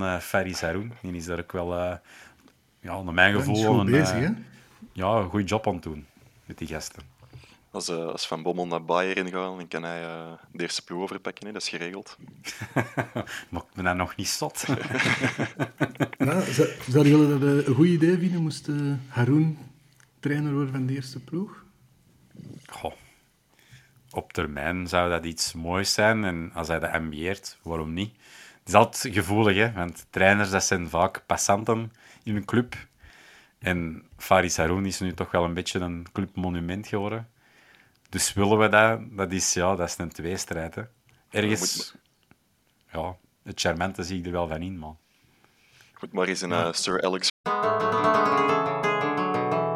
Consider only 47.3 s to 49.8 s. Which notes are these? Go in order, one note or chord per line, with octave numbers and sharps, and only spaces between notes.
G#3 B3
A2 A3
F#3 A3
B3
D3
A3
G#3 B3
C#4
C#3
G#4
E3 A4
C#3
G#3 G#4
D3
F#3
B2
E3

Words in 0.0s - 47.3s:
eh Faris Haroun. Die is daar ook wel, eh, ja, naar mijn gevoel, goed een, bezig, ja, een goede job aan het doen met die gasten. Als, eh, als Van Bommel naar Bayern gaat, dan kan hij eh, de eerste ploeg overpakken. Hè. Dat is geregeld. Maakt me dat nog niet zot. Ja, zou, zou je willen dat een goed idee vinden, moest eh, Haroun trainer worden van de eerste ploeg? Goh. Op termijn zou dat iets moois zijn. En als hij dat ambieert, waarom niet? Het is altijd gevoelig, hè? want trainers dat zijn vaak passanten in een club. En Faris Haroun is nu toch wel een beetje een clubmonument geworden. Dus willen we dat? Dat is, ja, dat is een tweestrijd. Hè. Ergens, ja, het charmante zie ik er wel van in, man. Moet maar eens een eh, Sir Alex